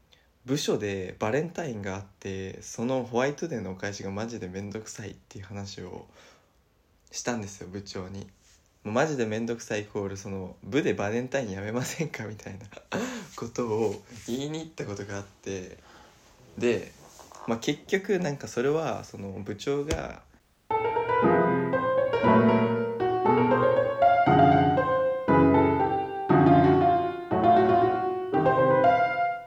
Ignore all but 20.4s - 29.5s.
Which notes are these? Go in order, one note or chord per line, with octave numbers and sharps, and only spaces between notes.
A4
A#4
A#4
B4
C3 F3 G#3
C5
C#5
A#4
A#2 F#3 A3 B4
A#4
F#4
B2 G#3 A4
A#4
C5
C#5
C#5
F5
F#2 D3 F3 G#3 F#5
F5
F#5
C5
F#2 C#3 E3 G#3 B4
A4
G4
F#2 D3 F3 F#4
F4
F#4
F4
A2 F#3 A3 F#4
F4
F#4
F4
F#4
C3 D#3 G3 G4
C5
C5
B4
F5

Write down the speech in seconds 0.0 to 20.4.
部署でバレンタインがあってそのホワイトデーのお返しがマジで面倒くさいっていう話をしたんですよ部長に。もうマジで面倒くさいイコールその部でバレンタインやめませんかみたいなことを言いに行ったことがあって。で、まあ、結局なんかそれはその部長が